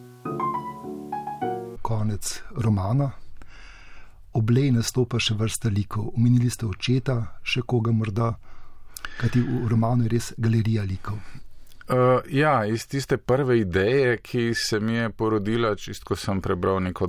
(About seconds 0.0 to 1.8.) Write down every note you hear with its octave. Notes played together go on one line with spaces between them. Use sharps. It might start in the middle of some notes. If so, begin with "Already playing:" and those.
Already playing: B2
D2 C#3 F3 A3 D#6
C6
B5
D2 D3 F#3
G#5
G#5
A#2 F#3 A#3 F#5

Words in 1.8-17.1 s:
konec romana. Oblej nastopa še vrsta likov. Omenili ste očeta, še koga morda, kajti v romanu je res galerija likov. Uh, ja, iz tiste prve ideje, ki se mi je porodila, čist ko sem prebral neko